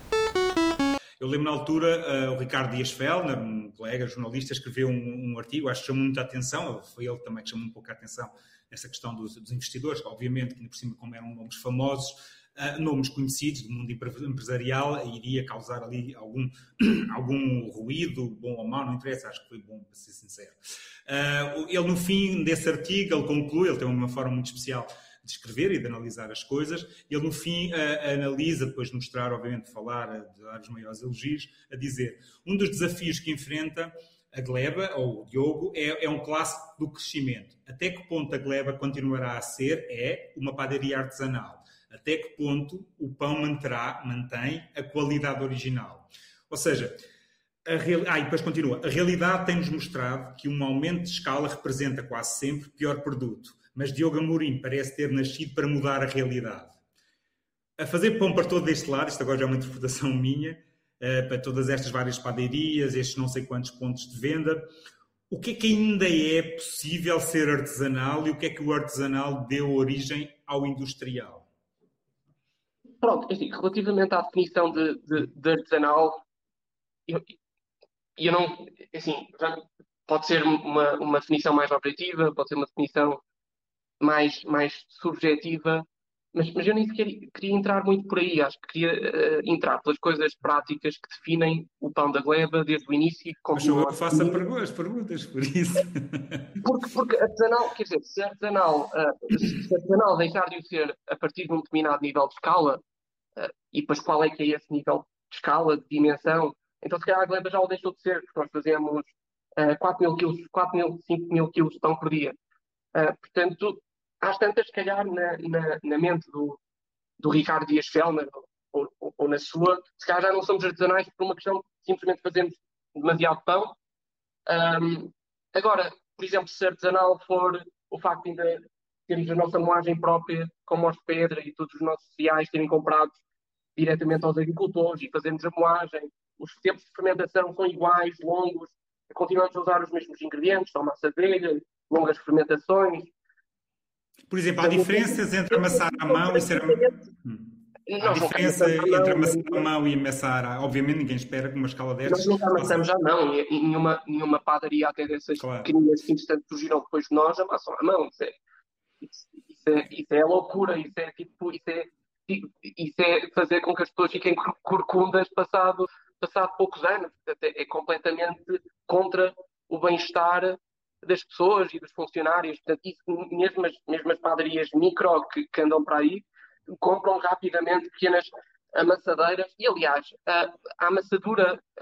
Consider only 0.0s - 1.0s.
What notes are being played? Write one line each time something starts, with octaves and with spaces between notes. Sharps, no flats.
A4
F#4
E4
C#4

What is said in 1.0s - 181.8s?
eu lembro na altura uh, o Ricardo Dias Fellner, um colega jornalista, escreveu um, um, artigo, acho que chamou muita atenção, foi ele também que chamou um pouco a atenção nessa questão dos, dos investidores, obviamente que por cima como eram nomes famosos, uh, nomes conhecidos do mundo empresarial, iria causar ali algum, algum ruído, bom ou mau, não interessa, acho que foi bom, para ser sincero. Uh, ele, no fim desse artigo, ele conclui, ele tem uma forma muito especial de escrever e de analisar as coisas. Ele, no fim, uh, analisa, depois de mostrar, obviamente, falar, de dar os maiores elogios, a dizer um dos desafios que enfrenta a Gleba, ou o Diogo, é, é, um clássico do crescimento. Até que ponto a Gleba continuará a ser, é, uma padaria artesanal até que ponto o pão manterá, mantém a qualidade original. Ou seja, real... ah, e depois continua. A realidade tem-nos mostrado que um aumento de escala representa quase sempre pior produto, mas Diogo Amorim parece ter nascido para mudar a realidade. A fazer pão para todo este lado, isto agora já é uma interpretação minha, eh, para todas estas várias padarias, estes não sei quantos pontos de venda, o que é que ainda é possível ser artesanal e o que é que o artesanal deu origem ao industrial? Pronto, assim, relativamente à definição de, de, de artesanal, eu, eu não, assim, pode ser uma, uma definição mais objetiva, pode ser uma definição mais, mais subjetiva, mas, mas eu nem sequer queria entrar muito por aí. Acho que queria uh, entrar pelas coisas práticas que definem o pão da gleba desde o início e. Mas eu faço perguntas, perguntas por isso. Porque, porque artesanal, quer dizer, se artesanal, uh, se artesanal deixar de o ser a partir de um determinado nível de escala, e depois qual é que é esse nível de escala, de dimensão, então se calhar a gleba já o deixou de ser, porque nós fazemos uh, 4 mil quilos, 4 mil, 5 mil quilos de pão por dia. Uh, portanto, às tantas, se calhar, na, na, na mente do, do Ricardo Dias Fellner ou, ou, ou, na sua, se calhar já não somos artesanais por uma questão de simplesmente fazermos demasiado pão. Um, agora, por exemplo, se artesanal for o facto de ainda termos a nossa moagem própria, como os pedra e todos os nossos cereais serem comprados diretamente aos agricultores e fazermos a moagem, os tempos de fermentação são iguais, longos, continuamos a usar os mesmos ingredientes, só massa de abelha, longas fermentações, por exemplo, há diferenças entre amassar à mão e ser. Hum. Há diferença entre amassar à mão e amassar, obviamente ninguém espera que uma escala destas. Nós nunca amassamos à mão, nenhuma, nenhuma padaria até dessas claro. pequeninas que entretanto surgiram depois de nós amassam à mão. É, isso, isso, é, isso é loucura, isso é tipo, isso é, isso é fazer com que as pessoas fiquem corcundas passado, passado poucos anos. É, completamente contra o bem-estar das pessoas e dos funcionários. Portanto, isso, mesmo, as, mesmo as padarias micro que, que andam para aí compram rapidamente pequenas amassadeiras. E, aliás, a, a amassadura